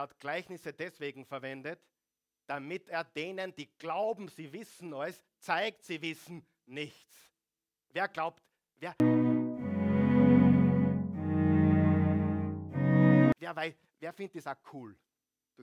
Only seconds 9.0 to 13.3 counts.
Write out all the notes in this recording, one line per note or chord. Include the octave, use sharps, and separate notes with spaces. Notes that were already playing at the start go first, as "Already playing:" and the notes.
Already playing: B2 B3 D#4
F#2 C#3 G#3 B3
F#2 D#3 G#3
C#3 F#3 B3 D#4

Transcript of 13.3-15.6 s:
wer, weiß, wer findet das auch cool? Du,